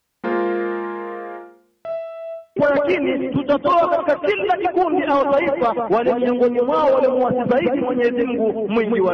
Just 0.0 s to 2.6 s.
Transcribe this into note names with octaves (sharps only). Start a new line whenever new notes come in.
G#3 A#3 F4 A#4 C5
E5